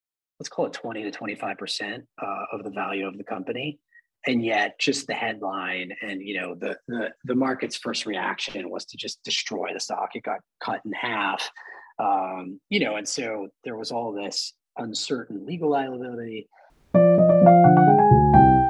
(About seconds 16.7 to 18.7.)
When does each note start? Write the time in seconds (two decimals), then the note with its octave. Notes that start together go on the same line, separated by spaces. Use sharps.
16.94 F3 D5
17.18 F3 D#5
17.29 D5
17.41 F3 F5
17.64 D3 F#5
17.77 F#5
17.87 G#3 G5
17.98 G#5
18.11 D2
18.34 C2 G5